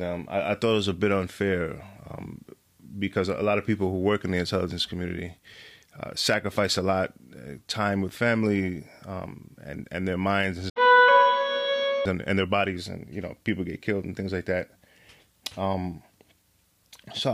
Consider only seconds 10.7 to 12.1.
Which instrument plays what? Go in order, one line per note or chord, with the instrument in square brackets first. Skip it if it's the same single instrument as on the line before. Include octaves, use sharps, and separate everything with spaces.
[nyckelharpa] B4
C#5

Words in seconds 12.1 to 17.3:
and, and, their bodies and you know people get killed and things like that. Um, so